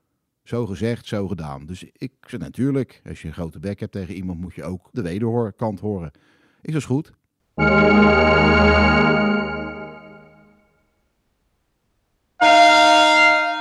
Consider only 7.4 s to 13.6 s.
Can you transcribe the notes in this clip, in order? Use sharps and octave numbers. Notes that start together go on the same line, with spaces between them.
D#2 G#3 F6 C#7
D#4 F5